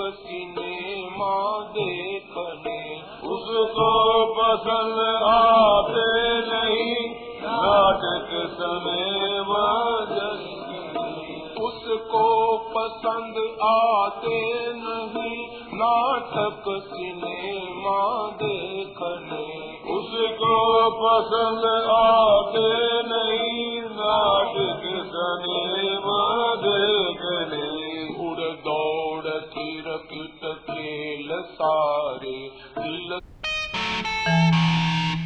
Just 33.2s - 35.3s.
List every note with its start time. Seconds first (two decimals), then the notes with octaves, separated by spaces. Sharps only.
33.44 D#5
33.74 F#3 A3
34.05 A4
34.26 E3 G#5
34.53 B2 D#3